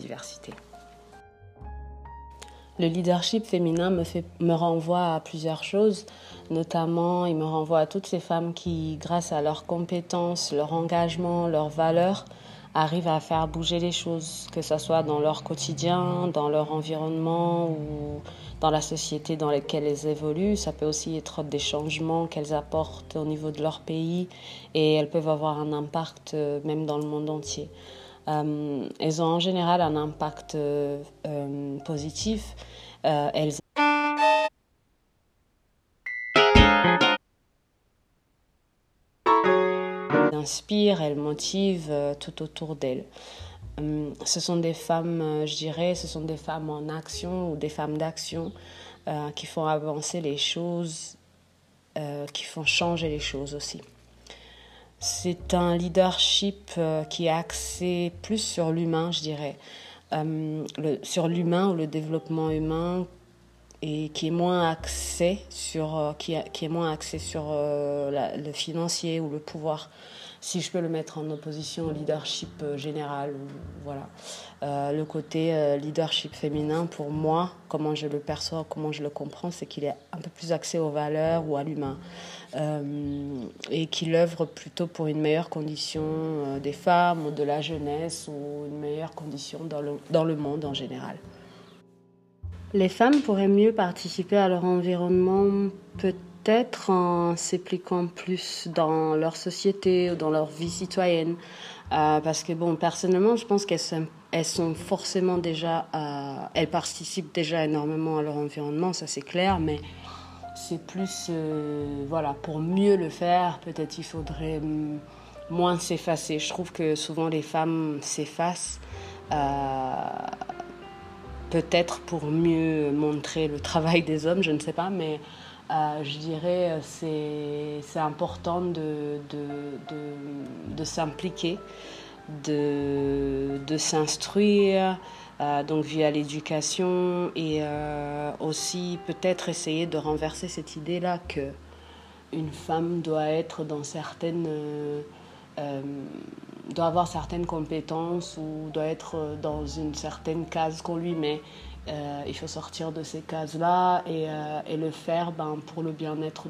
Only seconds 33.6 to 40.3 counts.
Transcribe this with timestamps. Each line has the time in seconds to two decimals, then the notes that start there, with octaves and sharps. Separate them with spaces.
33.76 D4
34.17 D#5 A5
36.06 B6 C7
36.36 G#4 A#4 C5 E5 F#5 G#5 D#6
36.55 G#3 D4 A4 C#5 D#5 F5 A#5 F#6
36.84 F3 G#4 A5 A#5
37.01 F4 A#4 C5 D#5 F#5 F#6
39.26 E4 A4 A#5 C#6 E6
39.44 F#3 G#4 C#5
40.10 D3 D#3 F#3 A#3 D4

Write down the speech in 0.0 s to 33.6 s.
diversité. Le leadership féminin me, fait, me renvoie à plusieurs choses, notamment il me renvoie à toutes ces femmes qui, grâce à leurs compétences, leur engagement, leurs valeurs, arrivent à faire bouger les choses, que ce soit dans leur quotidien, dans leur environnement ou dans la société dans laquelle elles évoluent. Ça peut aussi être des changements qu'elles apportent au niveau de leur pays et elles peuvent avoir un impact euh, même dans le monde entier. Euh, elles ont en général un impact euh, euh, positif. elles